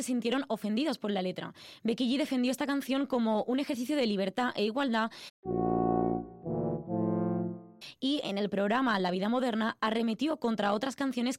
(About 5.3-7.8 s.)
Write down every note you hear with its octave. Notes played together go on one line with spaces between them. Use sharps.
A#1 F#4
D2 A#2 D3 E3
A2 F3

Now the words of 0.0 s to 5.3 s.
sintieron ofendidos por la letra. Becky G defendió esta canción como un ejercicio de libertad e igualdad